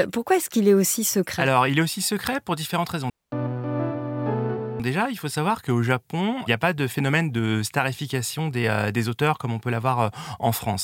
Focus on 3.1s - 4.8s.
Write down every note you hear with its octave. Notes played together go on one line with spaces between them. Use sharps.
B2 D4
D4
E4
B2
A3 G#4
F#4
B2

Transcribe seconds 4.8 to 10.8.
Déjà, il faut savoir qu'au Japon, il n'y a pas de phénomène de starification des, euh, auteurs comme on peut l'avoir euh, en France.